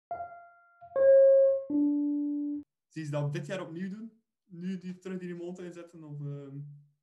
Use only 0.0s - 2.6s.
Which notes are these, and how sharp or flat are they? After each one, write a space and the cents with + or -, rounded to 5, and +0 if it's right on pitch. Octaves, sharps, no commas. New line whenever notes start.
F5 -15
C#5 -40
D4 -15